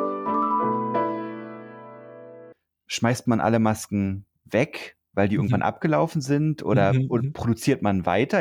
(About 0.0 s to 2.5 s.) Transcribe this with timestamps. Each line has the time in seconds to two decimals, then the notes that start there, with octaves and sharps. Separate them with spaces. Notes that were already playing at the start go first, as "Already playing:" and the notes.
Already playing: G3 B3 D4 A4 D5 D6
0.26 A3 D4 A4 B5
0.34 D6
0.42 E6
0.51 B5
0.60 B2 A3 E4 B4
0.94 A3 E4 B4 D5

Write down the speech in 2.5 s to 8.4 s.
schmeißt man alle Masken weg, weil die mhm. irgendwann abgelaufen sind oder, mhm. oder, mhm. produziert man weiter?